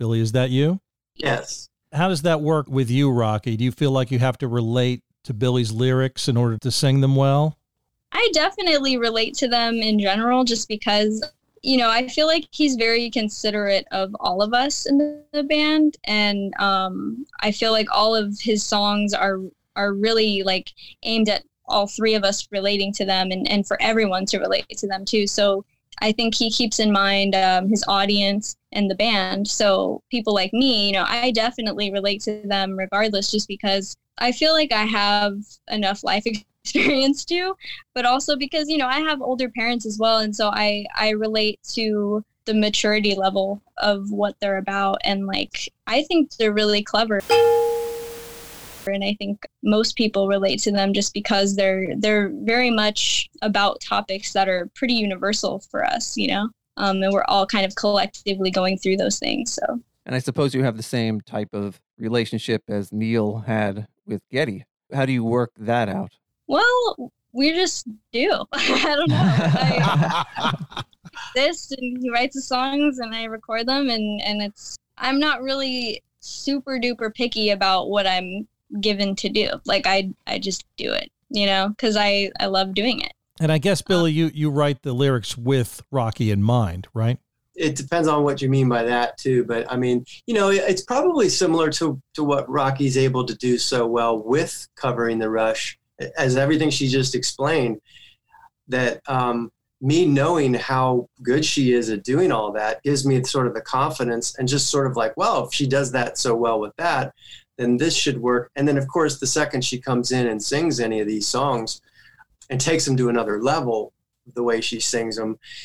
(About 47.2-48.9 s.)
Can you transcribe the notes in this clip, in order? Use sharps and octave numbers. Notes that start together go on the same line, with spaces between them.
A#4 G#5 E7 G7